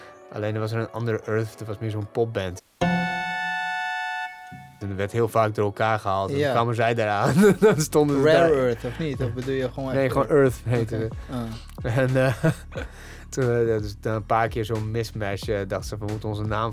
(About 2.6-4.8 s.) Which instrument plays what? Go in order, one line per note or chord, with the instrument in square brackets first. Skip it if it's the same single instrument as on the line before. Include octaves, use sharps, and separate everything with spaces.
[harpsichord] F3 [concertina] F#5 A5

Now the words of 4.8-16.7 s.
En er werd heel vaak door elkaar gehaald. En Ja. dan kwamen zij daaraan. dan stonden ze Rare daar. Earth, of niet? Of bedoel je gewoon Nee, gewoon Earth heette. Ah. En eh, toen, eh, dus een paar keer zo'n mismatch eh, dacht ze, we moeten onze naam